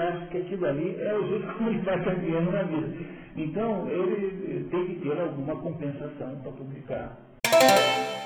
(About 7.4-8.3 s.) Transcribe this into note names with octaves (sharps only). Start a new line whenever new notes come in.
A#3
E4
C4
G3
A4